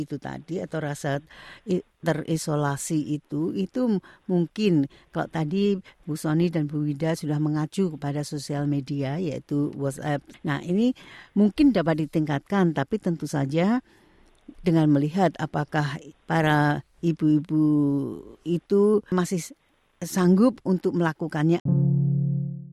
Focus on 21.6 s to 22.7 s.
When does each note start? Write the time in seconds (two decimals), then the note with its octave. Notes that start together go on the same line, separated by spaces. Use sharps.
21.65 C#3 F3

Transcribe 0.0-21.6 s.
itu tadi atau rasa terisolasi itu itu mungkin kalau tadi Bu Soni dan Bu Wida sudah mengacu kepada sosial media yaitu WhatsApp. Nah, ini mungkin dapat ditingkatkan tapi tentu saja dengan melihat apakah para ibu-ibu itu masih sanggup untuk melakukannya